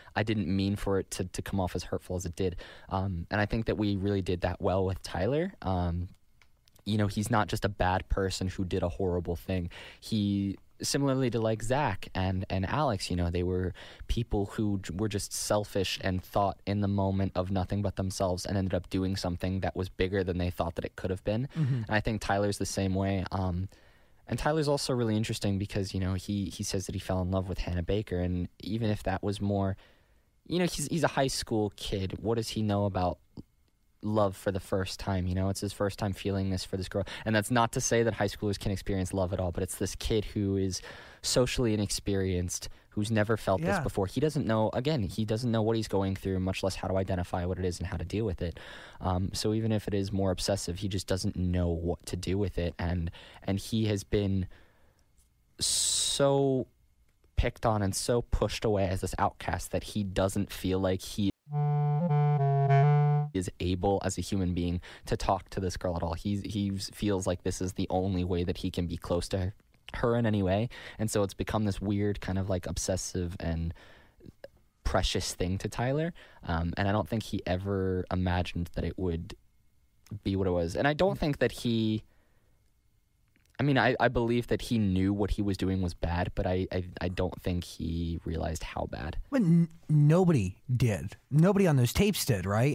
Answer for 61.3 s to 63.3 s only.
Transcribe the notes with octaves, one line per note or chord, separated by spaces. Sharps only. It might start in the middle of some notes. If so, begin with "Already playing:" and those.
D3
F3
D3
C#3
C#3
D3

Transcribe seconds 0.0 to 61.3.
i didn't mean for it to, to come off as hurtful as it did um, and i think that we really did that well with tyler um, you know, he's not just a bad person who did a horrible thing. He similarly to like Zach and and Alex, you know, they were people who were just selfish and thought in the moment of nothing but themselves and ended up doing something that was bigger than they thought that it could have been. And I think Tyler's the same way. Um, and Tyler's also really interesting because you know he he says that he fell in love with Hannah Baker, and even if that was more, you know, he's he's a high school kid. What does he know about love for the first time. You know, it's his first time feeling this for this girl. And that's not to say that high schoolers can experience love at all, but it's this kid who is socially inexperienced, who's never felt Yeah. this before. He doesn't know, again, he doesn't know what he's going through, much less how to identify what it is and how to deal with it. Um, so even if it is more obsessive, he just doesn't know what to do with it. And, and he has been so picked on and so pushed away as this outcast that he doesn't feel like he